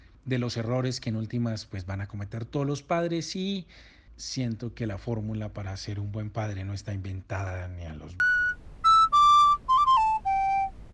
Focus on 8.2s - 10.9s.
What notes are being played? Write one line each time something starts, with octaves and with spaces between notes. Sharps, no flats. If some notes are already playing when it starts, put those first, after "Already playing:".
Already playing: F#6
E6
D6
C6
D6
C6
A5
G5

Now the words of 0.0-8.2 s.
de los errores que en últimas pues van a cometer todos los padres y siento que la fórmula para ser un buen padre no está inventada ni a los